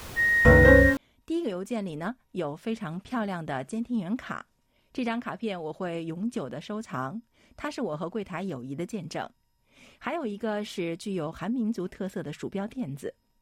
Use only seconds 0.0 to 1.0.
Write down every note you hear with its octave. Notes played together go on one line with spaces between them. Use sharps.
A#6
F#1 C2 F#2 D#3 B4
C#4 C5